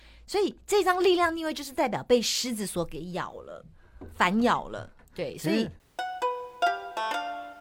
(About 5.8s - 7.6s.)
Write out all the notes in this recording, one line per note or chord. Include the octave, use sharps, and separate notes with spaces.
F#5
B4
G4 F5
A3
D4 F5